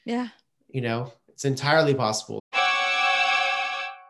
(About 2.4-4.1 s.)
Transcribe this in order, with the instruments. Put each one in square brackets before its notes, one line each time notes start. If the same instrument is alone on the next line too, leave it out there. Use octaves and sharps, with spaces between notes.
[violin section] C#5 F#5 G5 D6 E6 G#6